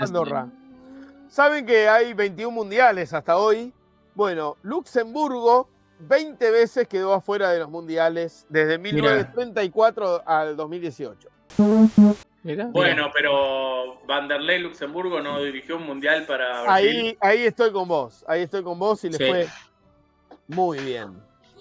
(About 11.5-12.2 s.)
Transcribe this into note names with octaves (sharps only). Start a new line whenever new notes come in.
G#3
A3
G#3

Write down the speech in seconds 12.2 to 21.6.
Mirá. Bueno, pero Vanderlei Luxemburgo no dirigió un mundial para Brasil. Ahí, ahí estoy con vos, ahí estoy con vos y le Sí. fue muy bien.